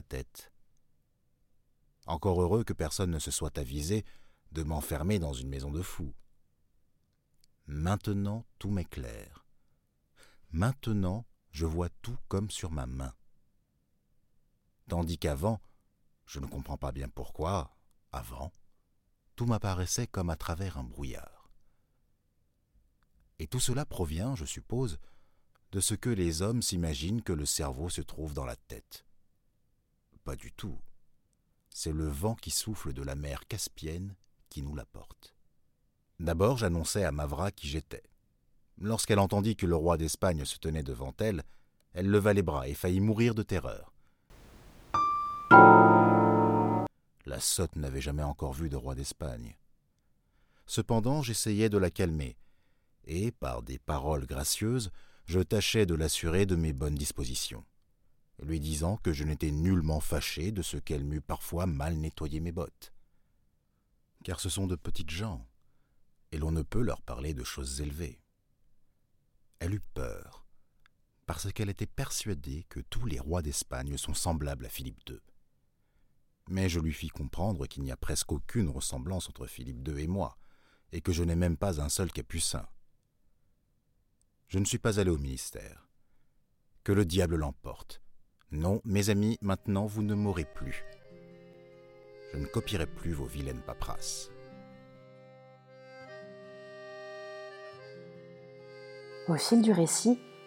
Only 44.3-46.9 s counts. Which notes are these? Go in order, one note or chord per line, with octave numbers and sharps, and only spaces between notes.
D6
A2 D3 D#3 F3 F#3 G5 B5 F6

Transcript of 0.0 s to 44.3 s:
tête? Encore heureux que personne ne se soit avisé de m'enfermer dans une maison de fous. Maintenant tout m'éclaire. Maintenant je vois tout comme sur ma main. Tandis qu'avant, je ne comprends pas bien pourquoi, avant, tout m'apparaissait comme à travers un brouillard. Et tout cela provient, je suppose, de ce que les hommes s'imaginent que le cerveau se trouve dans la tête. Pas du tout. C'est le vent qui souffle de la mer Caspienne qui nous l'apporte. D'abord, j'annonçai à Mavra qui j'étais. Lorsqu'elle entendit que le roi d'Espagne se tenait devant elle, elle leva les bras et faillit mourir de terreur.